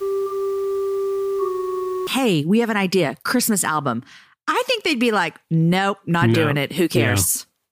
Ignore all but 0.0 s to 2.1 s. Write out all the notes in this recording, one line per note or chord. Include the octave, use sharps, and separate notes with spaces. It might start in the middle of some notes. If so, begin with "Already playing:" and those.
Already playing: G4
G4
F#4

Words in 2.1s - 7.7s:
"Hey, we have an idea, Christmas album," I think they'd be like, "Nope, not No. doing it. Who cares?"